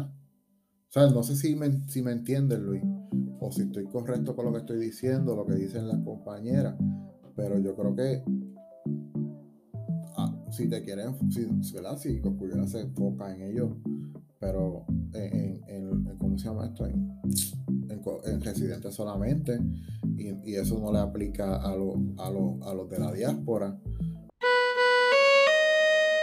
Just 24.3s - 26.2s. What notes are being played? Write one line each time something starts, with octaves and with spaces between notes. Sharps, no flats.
B4
B4
C#5
D#5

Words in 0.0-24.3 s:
O sea, no sé si me, si me entienden, Luis, o si estoy correcto con lo que estoy diciendo, lo que dicen las compañeras, pero yo creo que ah, si te quieren, si, ¿verdad? Si se enfoca en ello, pero en, en, ¿cómo se llama esto? En, en, residentes solamente, y, eso no le aplica a, a, a los de la diáspora,